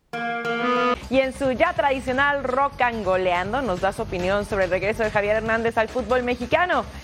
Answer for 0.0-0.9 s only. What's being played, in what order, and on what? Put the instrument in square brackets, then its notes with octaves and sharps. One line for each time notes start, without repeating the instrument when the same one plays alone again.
[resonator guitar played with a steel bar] A#3
A#3
[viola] B3
[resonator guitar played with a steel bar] A#3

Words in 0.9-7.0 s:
y en su ya tradicional rock and goleando nos da su opinión sobre el regreso de Javier Hernández al fútbol mexicano.